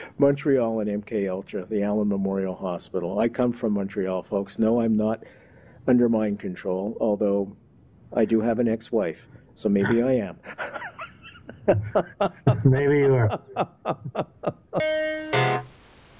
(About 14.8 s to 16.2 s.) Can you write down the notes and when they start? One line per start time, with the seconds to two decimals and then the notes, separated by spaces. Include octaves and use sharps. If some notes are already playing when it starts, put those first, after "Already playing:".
Already playing: D#4
15.33 C3 F3 G#3 B3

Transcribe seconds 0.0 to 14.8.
Montreal and MK Ultra, the Allan Memorial Hospital. I come from Montreal, folks. No, I'm not under mind control, although I do have an ex-wife, so maybe I am. maybe you are.